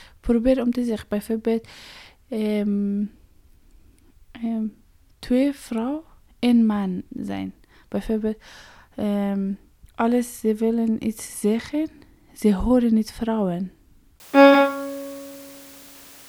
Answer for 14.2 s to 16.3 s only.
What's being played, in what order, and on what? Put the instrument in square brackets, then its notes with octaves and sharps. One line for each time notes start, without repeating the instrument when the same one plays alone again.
[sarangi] C#4